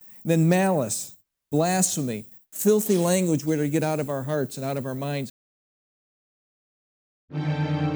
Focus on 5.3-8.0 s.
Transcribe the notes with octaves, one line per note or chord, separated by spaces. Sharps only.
F2 D3 D#3 A4 G5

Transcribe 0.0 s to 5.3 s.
Then malice, blasphemy, filthy language we're to get out of our hearts and out of our minds